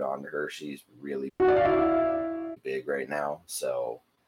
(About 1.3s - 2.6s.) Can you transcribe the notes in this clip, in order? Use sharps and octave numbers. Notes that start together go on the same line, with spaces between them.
F#4
D5
F5
E4